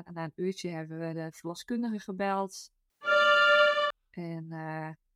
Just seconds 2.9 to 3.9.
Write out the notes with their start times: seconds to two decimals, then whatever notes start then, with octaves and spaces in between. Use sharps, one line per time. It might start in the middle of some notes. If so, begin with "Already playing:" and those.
3.07 D5 F6